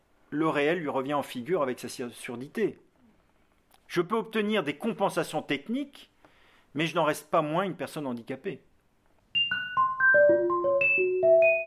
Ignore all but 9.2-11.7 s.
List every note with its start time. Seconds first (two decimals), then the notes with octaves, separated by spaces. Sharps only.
9.35 F7
9.51 F#6
9.77 C6
10.00 G6
10.14 D5
10.29 F4
10.50 C6
10.64 C#5
10.81 E7
10.98 F#4
11.23 E5
11.42 D#7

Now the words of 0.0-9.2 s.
le réel lui revient en figure avec sa surdité. Je peux obtenir des compensations techniques, mais je n'en reste pas moins une personne handicapée.